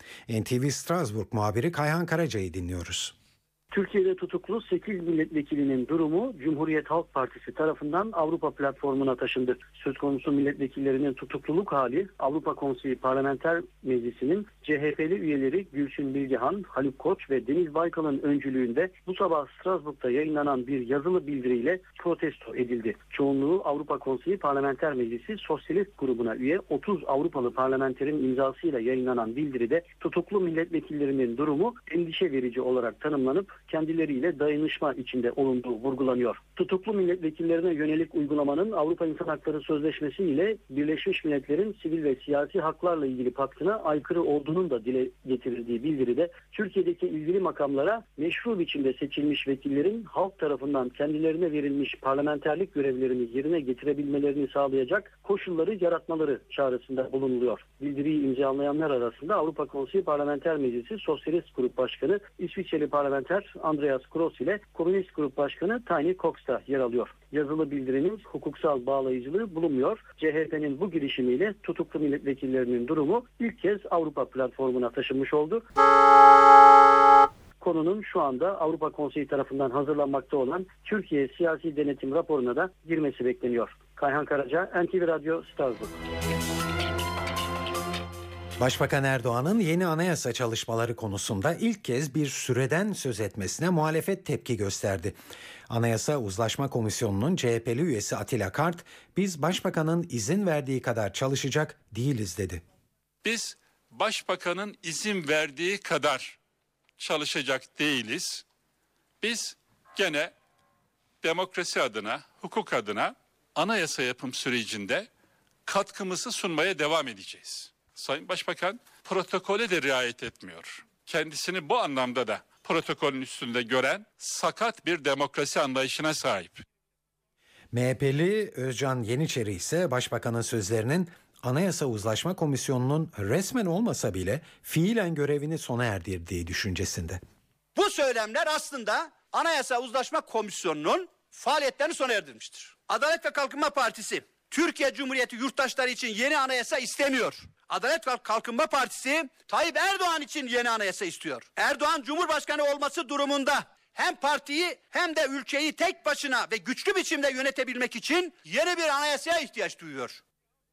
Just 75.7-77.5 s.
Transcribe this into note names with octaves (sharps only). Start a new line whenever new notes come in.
C#4 G#4 A4